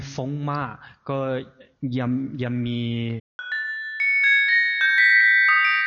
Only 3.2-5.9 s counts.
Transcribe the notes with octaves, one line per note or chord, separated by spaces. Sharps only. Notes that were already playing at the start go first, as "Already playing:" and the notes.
F#6
A6
C#7
G#6
A#6
G6
B6
C#7
D#6
D7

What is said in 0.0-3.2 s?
ฟุ้งมากก็ยังยังมี